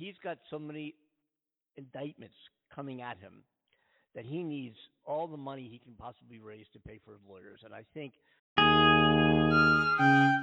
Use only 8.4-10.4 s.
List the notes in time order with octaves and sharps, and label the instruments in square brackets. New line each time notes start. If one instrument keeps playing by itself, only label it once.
[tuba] D#2 [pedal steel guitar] G#4
[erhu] F6
[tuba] C#3 [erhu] G5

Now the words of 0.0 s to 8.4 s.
He's got so many indictments coming at him that he needs all the money he can possibly raise to pay for his lawyers. And I think